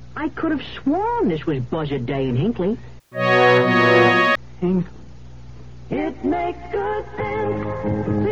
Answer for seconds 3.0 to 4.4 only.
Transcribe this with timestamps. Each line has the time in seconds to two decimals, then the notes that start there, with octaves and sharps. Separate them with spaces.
3.14 B2 F#3 B3 C#5 D#5
3.61 A#2 F#3 B3 C#5 D#5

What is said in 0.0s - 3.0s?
I could have sworn this was Buzzard Day in Hinckley.